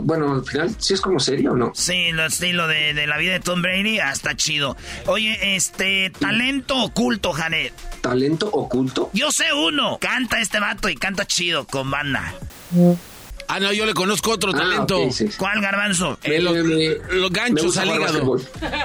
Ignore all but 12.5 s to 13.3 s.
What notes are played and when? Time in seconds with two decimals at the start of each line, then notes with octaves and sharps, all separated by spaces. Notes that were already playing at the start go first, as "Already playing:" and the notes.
12.71 F3